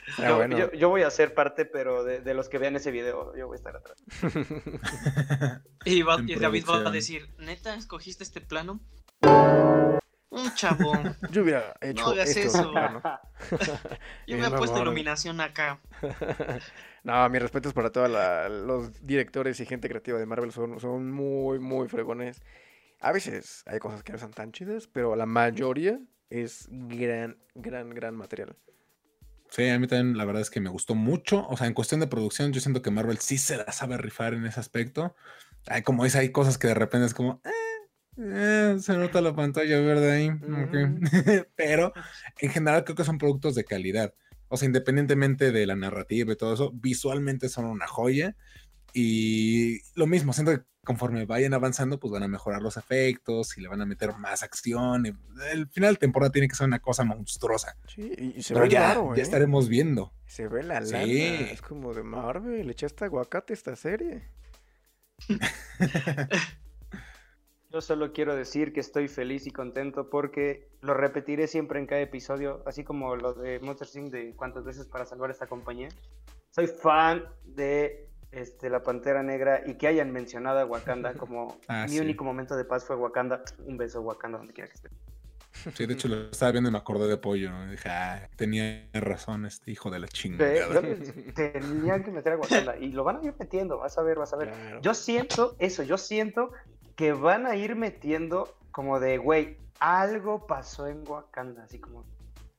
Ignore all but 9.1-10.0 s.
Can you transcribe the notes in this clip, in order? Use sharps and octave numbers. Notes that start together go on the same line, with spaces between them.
E2 D3 D#3 B3 D#4 G4 A4 C#5